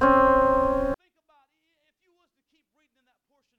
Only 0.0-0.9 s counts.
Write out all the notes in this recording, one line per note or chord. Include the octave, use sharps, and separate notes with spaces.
C4 C#4